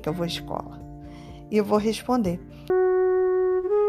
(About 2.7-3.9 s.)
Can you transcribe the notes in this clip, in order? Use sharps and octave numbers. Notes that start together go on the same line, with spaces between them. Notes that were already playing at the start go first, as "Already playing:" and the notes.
Already playing: F#4
F#4
G#4